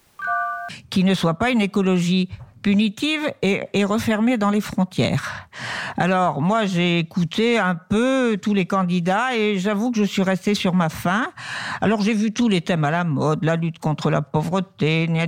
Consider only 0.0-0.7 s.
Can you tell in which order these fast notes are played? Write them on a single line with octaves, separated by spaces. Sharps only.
D6 G6 F#6 F5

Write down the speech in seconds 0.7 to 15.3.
qui ne soit pas une écologie punitive et, et refermée dans les frontières. Alors moi j'ai écouté un peu tous les candidats et j'avoue que je suis restée sur ma faim. Alors j'ai vu tous les thèmes à la mode, la lutte contre la pauvreté, gna